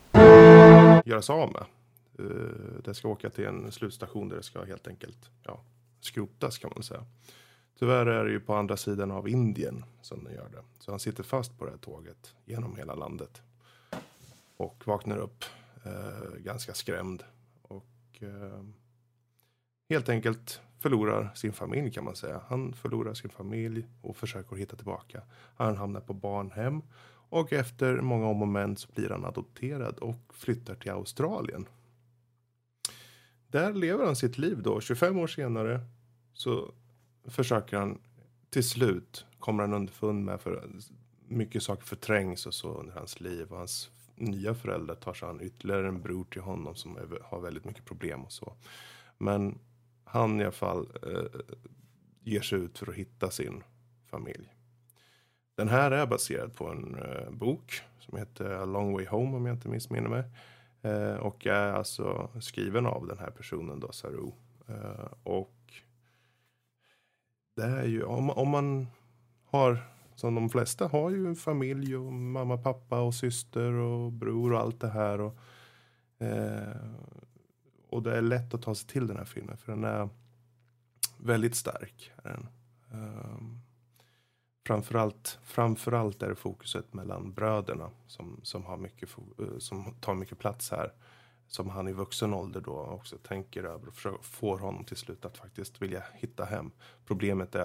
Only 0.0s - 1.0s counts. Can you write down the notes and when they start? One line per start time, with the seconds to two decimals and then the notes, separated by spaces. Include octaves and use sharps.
0.14 E3 A3